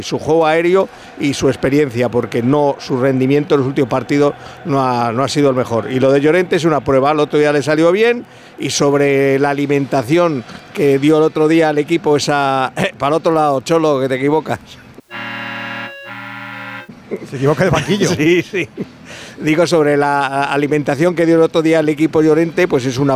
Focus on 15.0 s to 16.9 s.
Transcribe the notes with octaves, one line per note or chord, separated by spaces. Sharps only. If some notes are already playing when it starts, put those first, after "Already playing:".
A#2 G3 A#3 C#4 C#5
A#2 G3 C#4
C5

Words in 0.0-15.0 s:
Su juego aéreo y su experiencia, porque no su rendimiento en los últimos partidos no ha, no ha sido el mejor. Y lo de Llorente es una prueba. El otro día le salió bien. Y sobre la alimentación que dio el otro día al equipo, esa. para el otro lado, Cholo, que te equivocas.